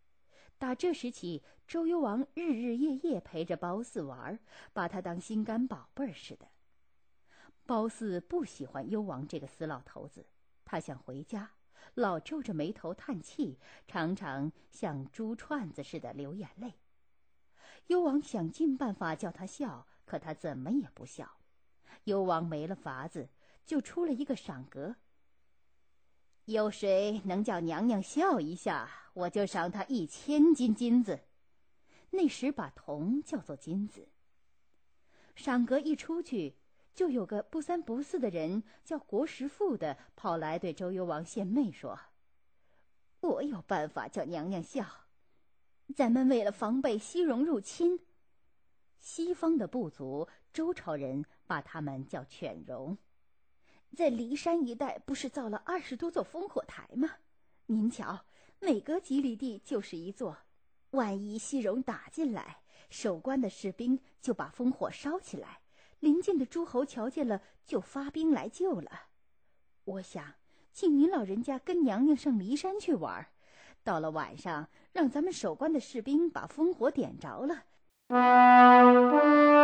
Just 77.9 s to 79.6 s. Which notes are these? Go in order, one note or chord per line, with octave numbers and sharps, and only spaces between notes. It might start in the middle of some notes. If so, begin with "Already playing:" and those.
B3
D4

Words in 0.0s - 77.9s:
打这时起，周幽王日日夜夜陪着褒姒玩，把她当心肝宝贝儿似的。褒姒不喜欢幽王这个死老头子，他想回家，老皱着眉头叹气，常常像猪串子似的流眼泪。幽王想尽办法叫他笑，可他怎么也不笑。幽王没了法子。就出了一个赏格。有谁能叫娘娘笑一下，我就赏他一千斤金子。那时把铜叫做金子。赏格一出去，就有个不三不四的人叫国师傅的跑来对周幽王献媚说：“我有办法叫娘娘笑。咱们为了防备西戎入侵，西方的部族周朝人把他们叫犬戎。”在骊山一带，不是造了二十多座烽火台吗？您瞧，每隔几里地就是一座。万一西戎打进来，守关的士兵就把烽火烧起来，邻近的诸侯瞧见了，就发兵来救了。我想，请您老人家跟娘娘上骊山去玩，到了晚上，让咱们守关的士兵把烽火点着了。